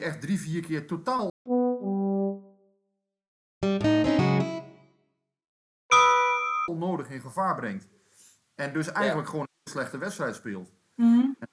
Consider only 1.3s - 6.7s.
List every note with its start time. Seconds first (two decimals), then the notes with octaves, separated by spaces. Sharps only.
1.49 B3
1.83 G3
3.63 G3
3.81 A2 D#4
4.04 C4 C#4 D#4 E4
4.19 C#3 F#3 G#3 F#4
4.40 E4
5.91 B4 D#6 E6 D7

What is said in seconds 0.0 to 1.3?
echt drie, vier keer totaal